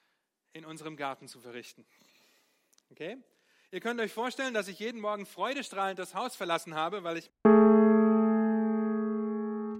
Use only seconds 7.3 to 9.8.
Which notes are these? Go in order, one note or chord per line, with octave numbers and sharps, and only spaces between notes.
A3 G#4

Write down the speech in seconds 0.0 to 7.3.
in unserem Garten zu verrichten. Okay? Ihr könnt euch vorstellen, dass ich jeden Morgen freudestrahlend das Haus verlassen habe, weil ich